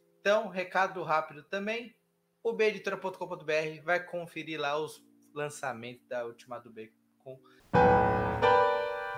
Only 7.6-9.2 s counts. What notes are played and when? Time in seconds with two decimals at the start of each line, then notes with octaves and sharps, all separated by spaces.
7.74 D#1 B1 A2 B4 G#5 G6
8.42 A#4 B4 D5 G5 A5 B5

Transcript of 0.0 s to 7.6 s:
Então, recado rápido também. O beditora.com.br vai conferir lá os lançamentos da Última do Bacon,